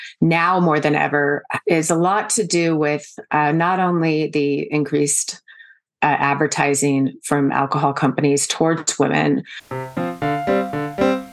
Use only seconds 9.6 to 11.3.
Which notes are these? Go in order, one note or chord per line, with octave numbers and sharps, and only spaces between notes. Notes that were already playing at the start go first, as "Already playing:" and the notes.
C3
F3 C4
D3 F5
G3 C4
D3
G3 C4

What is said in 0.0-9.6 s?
now more than ever is a lot to do with uh, not only the increased uh, advertising from alcohol companies towards women